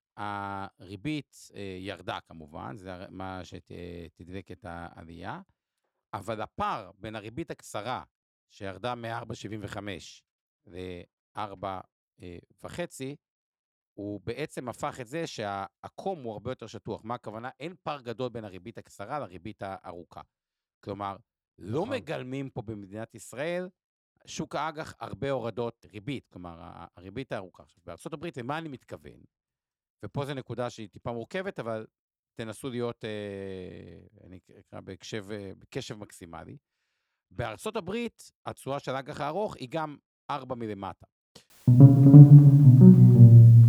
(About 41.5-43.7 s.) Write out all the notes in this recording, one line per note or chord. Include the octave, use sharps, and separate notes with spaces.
B2
C#3
C#3
D3
C#3
B2
F#3
B2
A#2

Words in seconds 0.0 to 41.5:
הריבית אה, ירדה כמובן, זה מה שתדלק את העלייה, אבל הפער בין הריבית הקצרה, שירדה מ-4.75 ל-4.5, הוא בעצם הפך את זה שהעקום הוא הרבה יותר שטוח. מה הכוונה? אין פער גדול בין הריבית הקצרה לריבית הארוכה. כלומר, לא נכון. מגלמים פה במדינת ישראל שוק האג"ח הרבה הורדות ריבית, כלומר, הריבית הארוכה. עכשיו, בארה"ב, למה אני מתכוון? ופה זו נקודה שהיא טיפה מורכבת, אבל תנסו להיות, אה, אני אקרא בקשב, אה, בקשב מקסימלי. בארצות הברית, התשואה של האג"ח הארוך היא גם 4 מלמטה.